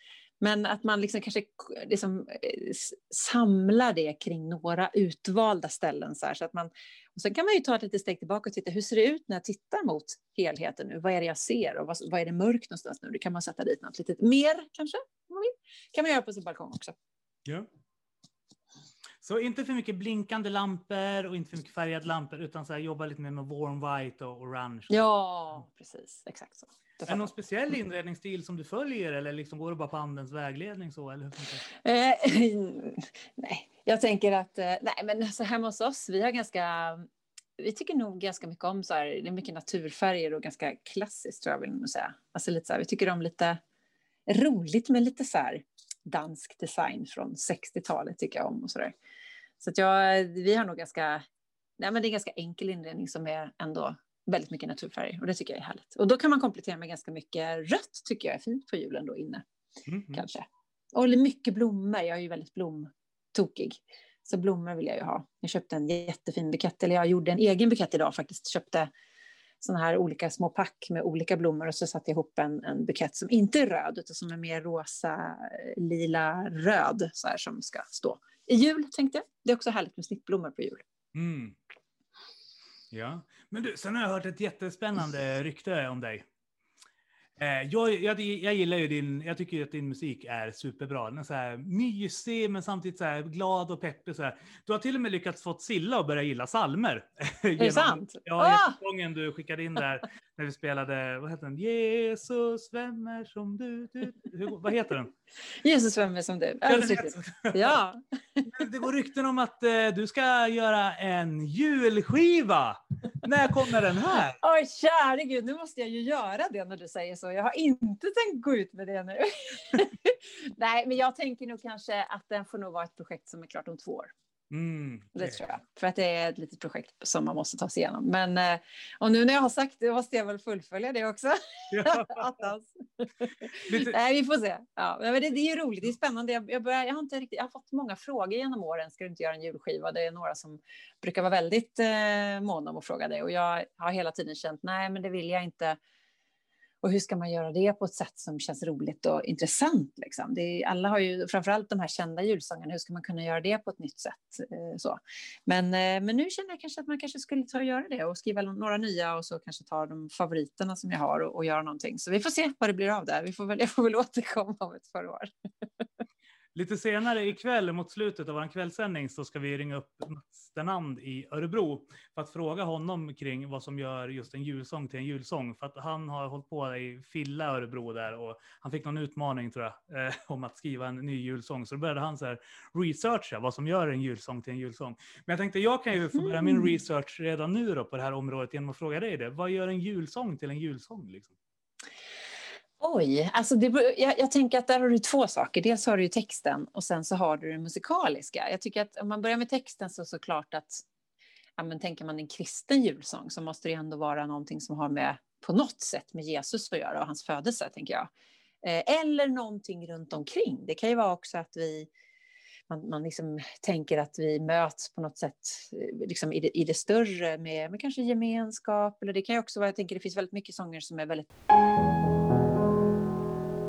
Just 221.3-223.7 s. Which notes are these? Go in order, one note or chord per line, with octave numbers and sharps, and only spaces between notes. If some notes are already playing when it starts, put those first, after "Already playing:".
G#3 G#5
E2
E1
B2
G#3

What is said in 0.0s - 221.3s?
Men att man liksom kanske liksom, eh, samlar det kring några utvalda ställen. Så, här, så att man, och sen kan man ju ta ett litet steg tillbaka och titta, hur ser det ut när jag tittar mot helheten nu? Vad är det jag ser och vad, vad är det mörkt någonstans nu? Då kan man sätta dit något lite mer kanske, kan man göra på sin balkong också. Ja. Så inte för mycket blinkande lampor och inte för mycket färgade lampor, utan så här, jobba lite mer med warm white och orange. Ja, precis. Exakt så. Det Är det någon speciell inredningsstil som du följer eller liksom går du bara på andens vägledning så? Eller hur. Eh, nej, jag tänker att eh, nej, men alltså hemma hos oss, vi har ganska vi tycker nog ganska mycket om så här, det är mycket naturfärger och ganska klassiskt tror jag vill nog säga. Alltså lite så här, vi tycker om lite roligt med lite så här dansk design från 60-talet tycker jag om och så där. Så att jag, vi har nog ganska, nej men det är ganska enkel inredning som är ändå väldigt mycket naturfärger och det tycker jag är härligt. Och då kan man komplettera med ganska mycket rött tycker jag är fint på julen då inne Mhm. kanske. Och mycket blommor, jag är ju väldigt blomtokig. Så blommor vill jag ju ha. Jag köpte en jättefin bukett, eller jag gjorde en egen bukett idag faktiskt. Köpte sådana här olika små pack med olika blommor och så satte jag ihop en, en bukett som inte är röd utan som är mer rosa, lila, röd så här som ska stå. I jul tänkte jag. Det är också härligt med snittblommor på jul. Mm. Ja, men du, sen har jag hört ett jättespännande rykte om dig. Eh, jag, jag, jag gillar ju din, jag tycker att din musik är superbra. Den är så här mysig men samtidigt så här glad och peppig. Så här. Du har till och med lyckats få Silla att börja gilla salmer. Är det sant? Ja, Ah! gången du skickade in där när vi spelade, vad heter den? Jesus, vem är som du? du hur, vad heter den? Jesus, vem är som du? Ja, Det går rykten om att eh, du ska göra en julskiva. När kommer den här? Oj, käre gud, nu måste jag ju göra det när du säger så. Jag har inte tänkt gå ut med det nu. Nej, men jag tänker nog kanske att den får nog vara ett projekt som är klart om två år. Mm, Det tror jag. För att det är ett litet projekt som man måste ta sig igenom. Men eh, och nu när jag har sagt det måste jag väl fullfölja det också. Ja. Lite, Nej, vi får se. Ja, men det, det är ju roligt, det är spännande. Jag, jag, börjar, jag, har inte riktigt, jag har fått många frågor genom åren. Ska du inte göra en julskiva? Det är några som brukar vara väldigt eh, måna om att fråga det. Och jag har hela tiden känt, nej, men det vill jag inte. Och hur ska man göra det på ett sätt som känns roligt och intressant? Liksom? Det är, alla har ju, framförallt de här kända julsångerna, hur ska man kunna göra det på ett nytt sätt? Eh, så. Men, eh, men nu känner jag kanske att man kanske skulle ta och göra det och skriva några nya och så kanske ta de favoriterna som jag har och, och göra någonting. Så vi får se vad det blir av det. Vi får väl, jag får väl återkomma om ett par år lite senare ikväll mot slutet av vår kvällssändning så ska vi ringa upp Mats Stenand i Örebro för att fråga honom kring vad som gör just en julsång till en julsång. För att han har hållit på i Filla Örebro där och han fick någon utmaning tror jag eh, om att skriva en ny julsång. Så då började han så här researcha vad som gör en julsång till en julsång. Men jag tänkte jag kan ju få börja min research redan nu då på det här området genom att fråga dig det. Vad gör en julsång till en julsång? Liksom? Oj, alltså det, jag, jag tänker att där har du två saker. Dels har du ju texten och sen så har du det musikaliska. Jag tycker att om man börjar med texten så såklart att ja, men tänker man en kristen julsång så måste det ändå vara någonting som har med på något sätt med Jesus att göra och hans födelse, tänker jag. Eh, eller någonting runt omkring. Det kan ju vara också att vi man, man liksom tänker att vi möts på något sätt eh, liksom i, det, i det större med, med kanske gemenskap. Eller det kan också vara, jag tänker det finns väldigt mycket sånger som är väldigt